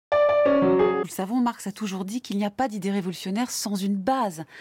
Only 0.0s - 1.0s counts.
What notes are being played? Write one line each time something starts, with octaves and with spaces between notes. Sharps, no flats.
D5
D5
C#4
F#3
G#4